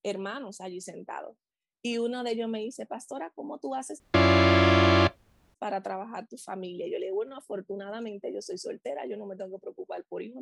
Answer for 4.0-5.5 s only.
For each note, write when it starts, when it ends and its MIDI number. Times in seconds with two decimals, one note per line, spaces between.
4.14 5.07 42
4.14 5.07 61
4.14 5.07 64
4.14 5.07 65
4.14 5.07 74
4.14 5.07 84